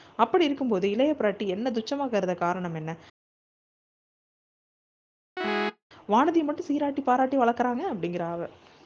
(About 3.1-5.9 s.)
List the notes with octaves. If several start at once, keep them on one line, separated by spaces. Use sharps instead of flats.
G#3 E4 F#4 G#4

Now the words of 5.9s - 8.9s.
வானதியை மட்டும் சீராட்டி பாராட்டி வளர்க்குறாங்க அப்படிங்கிற அவ.